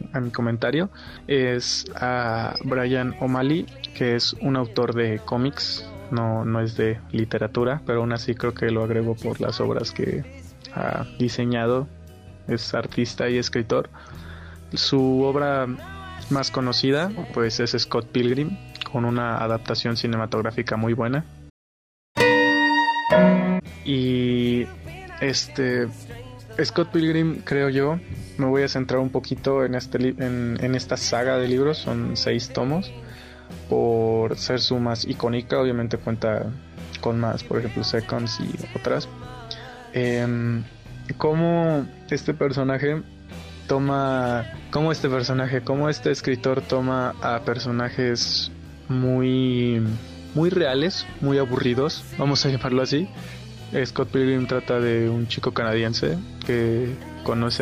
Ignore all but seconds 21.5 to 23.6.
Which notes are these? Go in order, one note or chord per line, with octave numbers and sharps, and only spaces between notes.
D4 B4 A#5
E2 F#3 C5 D#5 B5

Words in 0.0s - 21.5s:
a mi comentario es a Brian O'Malley, que es un autor de cómics, no, no es de literatura, pero aún así creo que lo agrego por las obras que ha diseñado es artista y escritor. Su obra más conocida pues es Scott Pilgrim con una adaptación cinematográfica muy buena